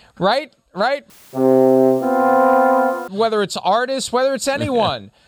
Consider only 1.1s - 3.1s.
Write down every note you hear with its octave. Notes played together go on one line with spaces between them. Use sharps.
C3
B3 C4 F4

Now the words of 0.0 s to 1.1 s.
right, right.